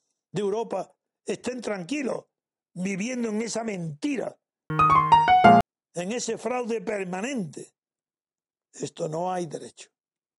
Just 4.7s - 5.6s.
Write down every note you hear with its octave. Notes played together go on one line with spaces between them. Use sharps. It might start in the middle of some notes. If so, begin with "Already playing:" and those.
Already playing: D#3
D#6
C#6
C6
A#5
F#5
A#2 F3 G#3 F5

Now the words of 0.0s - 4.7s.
de Europa estén tranquilos, viviendo en esa mentira,